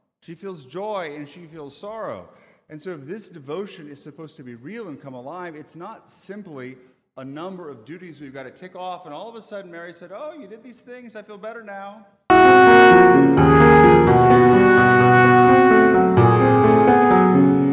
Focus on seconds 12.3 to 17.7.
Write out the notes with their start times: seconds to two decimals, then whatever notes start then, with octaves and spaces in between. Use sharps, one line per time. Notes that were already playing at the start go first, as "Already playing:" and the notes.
Already playing: B2 G#3 E4 F#4
12.44 C4
12.67 A#3
12.91 F3
13.14 C#3
13.37 D#2 G#4
13.60 A#3
13.84 F3
14.07 B2 F#4
14.30 B3
14.53 G3
14.78 B2
15.00 B2
15.24 B3
15.48 C4
15.70 A3
15.94 F#3
16.17 A#2 G#4
16.40 C4
16.64 A3
16.87 B3
17.10 F#3
17.34 C#3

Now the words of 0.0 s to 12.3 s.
She feels joy and she feels sorrow. And so, if this devotion is supposed to be real and come alive, it's not simply a number of duties we've got to tick off, and all of a sudden Mary said, Oh, you did these things, I feel better now.